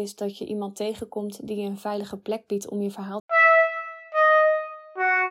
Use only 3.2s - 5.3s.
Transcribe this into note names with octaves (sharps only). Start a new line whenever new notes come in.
E5
D#5
F#4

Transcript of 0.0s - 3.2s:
is dat je iemand tegenkomt die je een veilige plek biedt om je verhaal